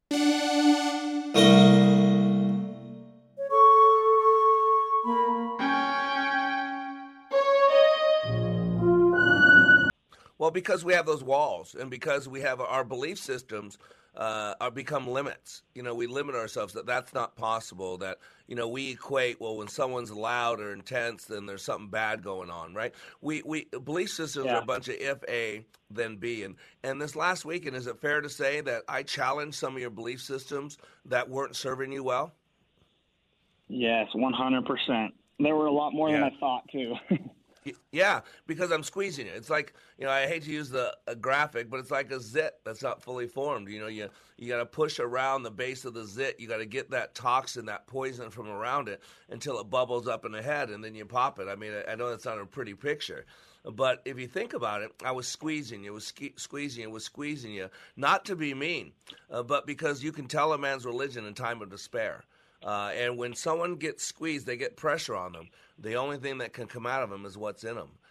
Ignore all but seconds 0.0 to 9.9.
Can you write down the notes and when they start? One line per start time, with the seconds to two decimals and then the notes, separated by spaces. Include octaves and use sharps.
0.11 D4 F#5
1.35 C2 A3 A#3 D#5
3.38 C#5
3.51 A4 C#6
4.17 C#6
5.04 A#3 B5
5.59 C#4 G5
7.32 C#5
7.72 D#5
8.24 A#1
8.79 F4
9.16 F#6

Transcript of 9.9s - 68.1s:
Well, because we have those walls, and because we have our belief systems uh, are become limits. You know, we limit ourselves that that's not possible. That you know, we equate well when someone's loud or intense, then there's something bad going on, right? We we belief systems yeah. are a bunch of if A then B, and and this last weekend, is it fair to say that I challenged some of your belief systems that weren't serving you well? Yes, one hundred percent. There were a lot more yeah. than I thought too. Yeah, because I'm squeezing it. It's like you know, I hate to use the graphic, but it's like a zit that's not fully formed. You know, you you got to push around the base of the zit. You got to get that toxin, that poison from around it until it bubbles up in the head, and then you pop it. I mean, I, I know that's not a pretty picture, but if you think about it, I was squeezing you, was ske- squeezing you, was squeezing you, not to be mean, uh, but because you can tell a man's religion in time of despair. Uh, and when someone gets squeezed, they get pressure on them. The only thing that can come out of them is what's in them.